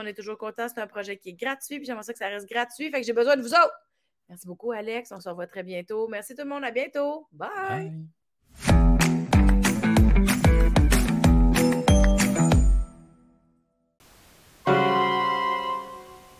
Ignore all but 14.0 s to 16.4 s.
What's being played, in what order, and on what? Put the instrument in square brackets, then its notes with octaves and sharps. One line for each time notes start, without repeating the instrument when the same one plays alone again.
[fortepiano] C#3 F#3 G3 [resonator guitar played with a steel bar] F#4 [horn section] C5 B5 C6